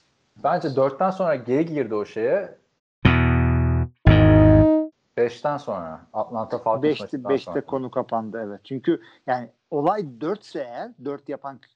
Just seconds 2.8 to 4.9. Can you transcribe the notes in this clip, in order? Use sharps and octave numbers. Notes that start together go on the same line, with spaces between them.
E2 B2
G#1 E2 G#2 D#4